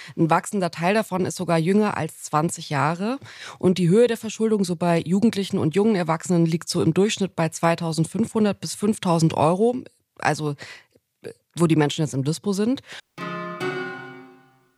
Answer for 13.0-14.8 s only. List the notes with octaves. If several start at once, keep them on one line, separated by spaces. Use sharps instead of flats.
F3 G#3
C3 F#3 F#4